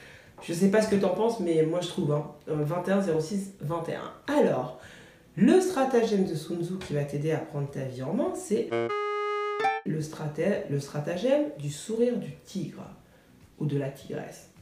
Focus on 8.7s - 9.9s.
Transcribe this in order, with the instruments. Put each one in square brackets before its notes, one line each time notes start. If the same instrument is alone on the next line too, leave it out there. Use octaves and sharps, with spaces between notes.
[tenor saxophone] A#2
G#4
[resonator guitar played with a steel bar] A4 G5